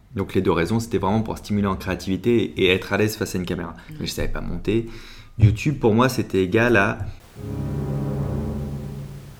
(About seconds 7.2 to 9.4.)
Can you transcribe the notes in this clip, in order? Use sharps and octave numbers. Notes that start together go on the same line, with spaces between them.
G#1 D2 G#2 C#3 G3